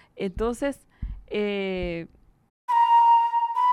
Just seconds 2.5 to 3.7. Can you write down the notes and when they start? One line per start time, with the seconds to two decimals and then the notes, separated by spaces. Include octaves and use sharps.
2.69 B5
2.72 A#5
3.55 B5